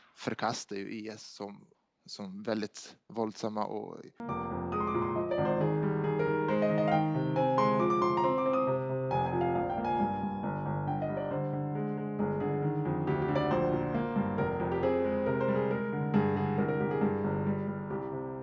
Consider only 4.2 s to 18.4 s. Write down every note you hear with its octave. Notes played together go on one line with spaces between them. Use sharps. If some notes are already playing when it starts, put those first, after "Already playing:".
Already playing: A#3
F1 D6
F2
G#3 D#6
C6
D6
A#2
C6
F3 D#5
D5
G#1
C5
D#3 G#4
G3
D#3 G#4
A#4
D#3
G#3 C5
D#5
D#3
D#5
F5
D#3 G5
C3
C4 G#5
G#3 C6
F3 D6
D6
F3 C6
A#5
C4 C6
D6
C4
D#6
C3
C3
F1 G#5
G#5
F3
F5
A#1 F5
G5
A#3
G#5
G2
G2
G1
G1
D3 G5
D#5
G3
D5
D3 C5
D3
G#3
G#3
G1 G#4
D3 G#4
D#3
F2
D2 G4
G4
D3
D5
A#1 C5
A#2
A#3
G2
F1 A#4
F2
G4
C4 G#4
G#3
C3 A#4
C5
G3
G#4
G#3 A#4
D3
G2 G#4
D3 G#4
C2 A#4
A#4
C2 G4
G#4
G2
G1
G3
G3
C2 G4
C3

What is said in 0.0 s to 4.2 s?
förkastar ju IS som, som väldigt våldsamma och